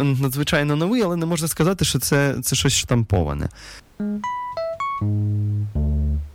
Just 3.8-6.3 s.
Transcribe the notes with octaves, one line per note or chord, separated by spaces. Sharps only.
G#3
B5
E5
C#6
G#2
D2